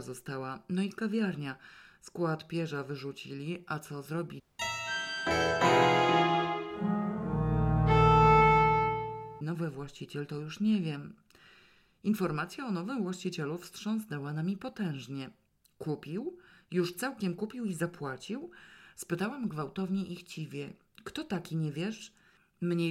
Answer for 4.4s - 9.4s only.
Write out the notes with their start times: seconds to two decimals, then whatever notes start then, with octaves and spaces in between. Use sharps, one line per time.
4.59 E5 A#5
4.88 G6
5.27 E2 E4 A4
5.61 C3 F3 B3 D#4 F4 G#4 B5
6.09 E3
6.74 F3 F#3 G#3
7.20 A#1 D#3 A3
7.88 A4